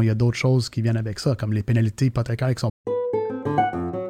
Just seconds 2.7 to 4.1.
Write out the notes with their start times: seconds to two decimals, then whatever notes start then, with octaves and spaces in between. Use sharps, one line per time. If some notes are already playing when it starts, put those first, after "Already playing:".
2.87 B4
3.13 A4
3.30 C4
3.45 D3
3.58 F#5
3.73 F2
3.93 F#3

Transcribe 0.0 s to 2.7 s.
Il y a d'autres choses qui viennent avec ça, comme les pénalités hypothécaires qui sont